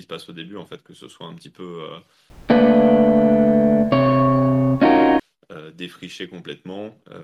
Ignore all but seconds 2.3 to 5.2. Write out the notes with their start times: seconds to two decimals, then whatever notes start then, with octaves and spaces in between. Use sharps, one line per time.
2.50 D3 A3 A#3 B4
3.92 C3 C#5
4.82 C#4 D#4 F4 F#4 A#4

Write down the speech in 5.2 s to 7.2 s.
euh, défriché complètement.